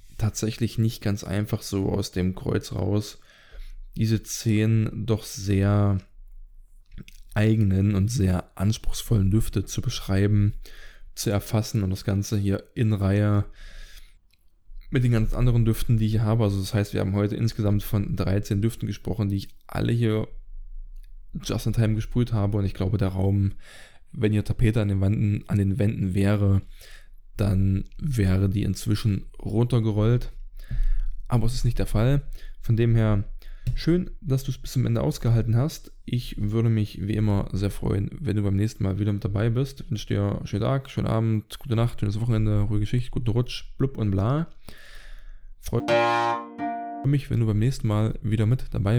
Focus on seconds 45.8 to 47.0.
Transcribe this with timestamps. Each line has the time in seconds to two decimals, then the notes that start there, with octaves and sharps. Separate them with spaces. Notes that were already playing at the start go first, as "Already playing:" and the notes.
Already playing: A#3 D4
45.88 A#2
46.58 A#3 D4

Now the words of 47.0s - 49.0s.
mich, wenn du beim nächsten Mal wieder mit dabei